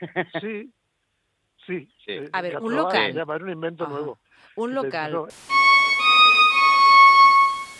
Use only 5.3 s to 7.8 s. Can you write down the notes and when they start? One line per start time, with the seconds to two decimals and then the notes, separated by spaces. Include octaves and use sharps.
5.51 C#6
6.02 D#6
6.54 C#6